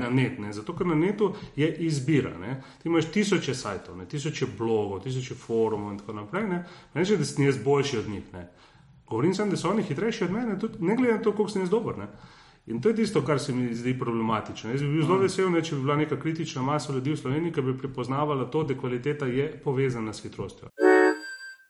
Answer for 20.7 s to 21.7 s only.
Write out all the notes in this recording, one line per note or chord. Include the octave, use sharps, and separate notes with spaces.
D#4 F#4 A4 C#5 G6